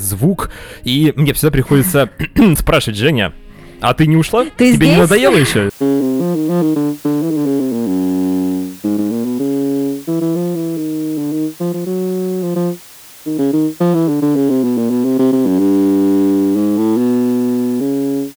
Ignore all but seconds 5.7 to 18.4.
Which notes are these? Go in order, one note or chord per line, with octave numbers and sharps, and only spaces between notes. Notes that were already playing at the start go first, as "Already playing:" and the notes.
C#3
C3
F3
D#3
F3
D#3
D3
D3
E3
D#3
D3
C#3
C3
A#2
F#2
G#2
G#2
A#2
B2
C#3
E3
E3
F3
E3
D#3
D3
D#3
F3
F3
F#3
F3
F3
D#3
C#3
D#3
F3
E3
D3
D3
C#3
C3
B2
A#2
B2
C3
C3
C3
F#2
G2
G#2
A2
B2
C#3